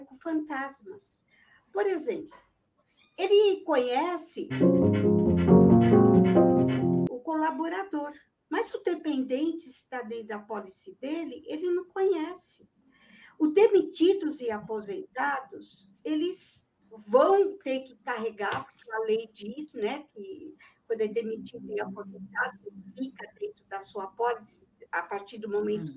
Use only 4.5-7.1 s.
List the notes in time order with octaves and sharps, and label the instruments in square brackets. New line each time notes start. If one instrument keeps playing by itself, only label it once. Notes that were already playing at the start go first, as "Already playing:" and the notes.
Already playing: [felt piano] C3
F#3 C#4 F4 C5
G#2
F3 G#3
F2
C#3 F#3 A#3
A#2
G#3 C4 F#4
F#3
C4 F4 C5 D#5
C3
F3 C4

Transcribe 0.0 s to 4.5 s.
com fantasmas. Por exemplo, ele conhece